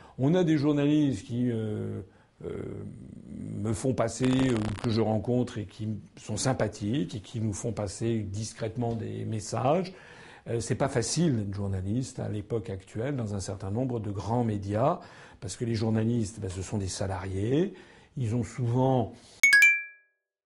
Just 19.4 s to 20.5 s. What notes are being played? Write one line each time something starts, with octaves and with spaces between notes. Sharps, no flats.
C#7
G#6
D7